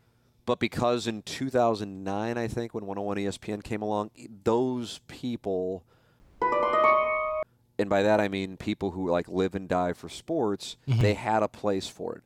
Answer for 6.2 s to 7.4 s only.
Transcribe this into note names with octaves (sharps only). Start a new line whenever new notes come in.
B4
D5
C6
D#5
C#6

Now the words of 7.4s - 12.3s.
and by that I mean people who like live and die for sports, mm-hmm. they had a place for it.